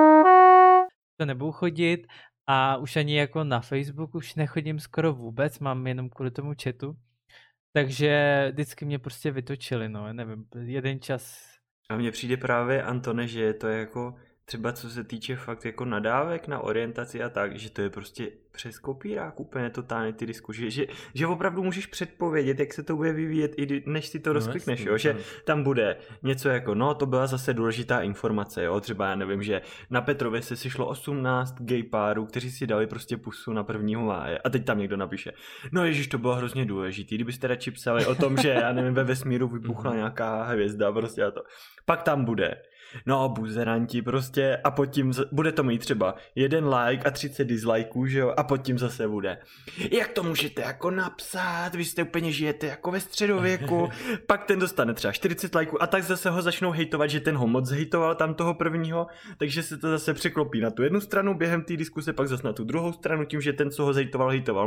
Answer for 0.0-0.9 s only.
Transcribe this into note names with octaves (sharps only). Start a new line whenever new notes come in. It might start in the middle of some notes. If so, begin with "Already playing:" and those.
Already playing: D#4
F#4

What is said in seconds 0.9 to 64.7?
to nebudu chodit a už ani jako na Facebook už nechodím skoro vůbec, mám jenom kvůli tomu chatu. Takže vždycky mě prostě vytočili, no, nevím, jeden čas. A mně přijde právě, Antone, že je to jako třeba co se týče fakt jako nadávek na orientaci a tak, že to je prostě přes kopírák úplně totálně ty diskuze, že, že, opravdu můžeš předpovědět, jak se to bude vyvíjet, i než si to no, rozklikneš, jo? že tam bude něco jako, no to byla zase důležitá informace, jo, třeba já nevím, že na Petrově se sešlo 18 gay párů, kteří si dali prostě pusu na prvního máje a teď tam někdo napíše, no ježiš, to bylo hrozně důležitý, kdybyste radši psali o tom, že já nevím, ve vesmíru vybuchla mhm. nějaká hvězda, prostě a to. Pak tam bude, no buzeranti prostě. A pod tím bude to mít třeba jeden like a 30 dislikeů, že jo, a pod tím zase bude. Jak to můžete jako napsat, vy jste úplně žijete jako ve středověku, pak ten dostane třeba 40 lajků a tak zase ho začnou hejtovat, že ten ho moc hejtoval tam toho prvního, takže se to zase překlopí na tu jednu stranu během té diskuse, pak zase na tu druhou stranu tím, že ten, co ho zhejtoval, hejtoval